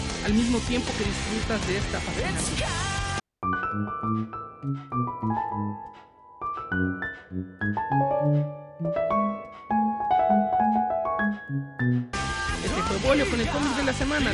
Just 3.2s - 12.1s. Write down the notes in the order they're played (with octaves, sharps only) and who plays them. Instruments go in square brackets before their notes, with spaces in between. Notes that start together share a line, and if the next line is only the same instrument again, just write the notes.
[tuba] F#2 [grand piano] D6
[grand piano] F#6
E6
[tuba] G#2
[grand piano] D6
[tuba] A2 [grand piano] D6
[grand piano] E6
[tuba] C#3
[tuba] B2 [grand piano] D6
[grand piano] B5
[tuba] A2 [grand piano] B5
[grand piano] G#5
A5
[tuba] G#2 [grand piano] B5
[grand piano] D6
E6
[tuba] F#2 [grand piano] F#6
[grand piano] A6
[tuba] F#2
[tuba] G#2 [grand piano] G#6
[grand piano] A5
[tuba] C#3 [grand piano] G#5
[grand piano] C#5
D5
[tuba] D3
E3
[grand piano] D5
E5
[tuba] G#3 [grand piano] C#6
[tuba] A3 [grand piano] G#5
[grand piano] G#5
F#5
E5
[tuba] G#3 [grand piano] F#5
[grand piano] F#5
[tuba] A3 [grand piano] G#5
[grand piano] F#5
E5
C#6
[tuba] G#3 [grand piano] G#6
[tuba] C#3
[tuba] B2 [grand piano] A6